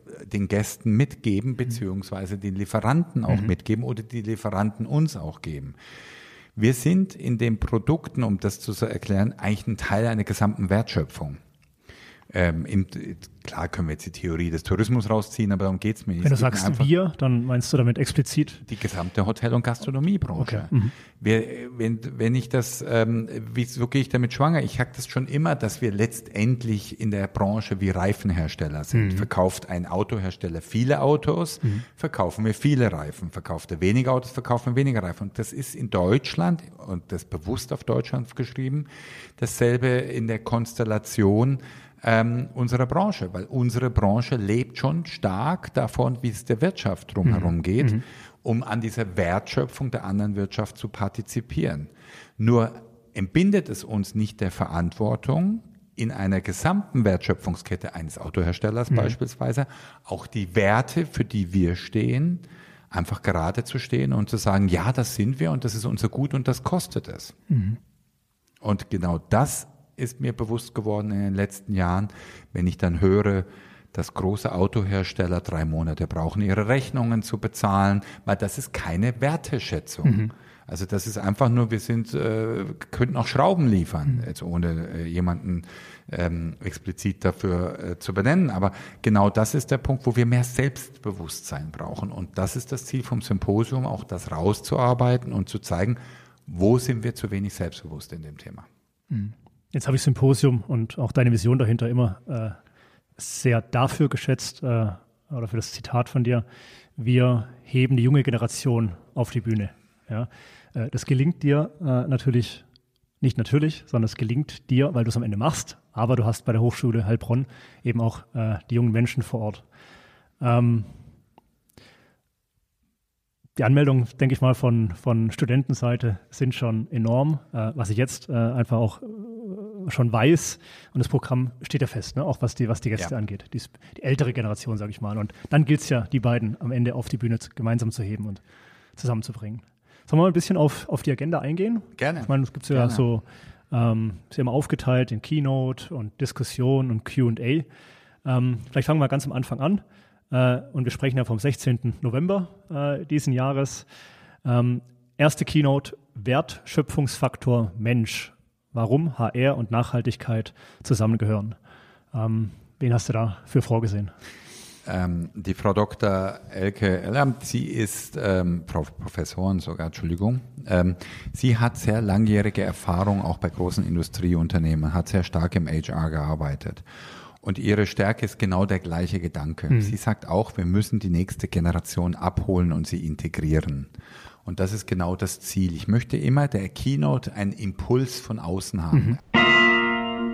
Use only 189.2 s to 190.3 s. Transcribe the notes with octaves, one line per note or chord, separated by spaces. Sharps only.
A#3 F4 E5 D#6